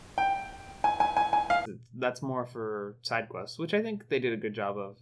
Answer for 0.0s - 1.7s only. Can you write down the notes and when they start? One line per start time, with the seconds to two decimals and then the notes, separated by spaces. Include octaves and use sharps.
0.18 G5
0.84 G#5
1.00 G#5
1.17 G#5
1.33 G#5
1.50 F5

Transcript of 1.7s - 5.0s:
It, that's more for side quests, which I think they did a good job of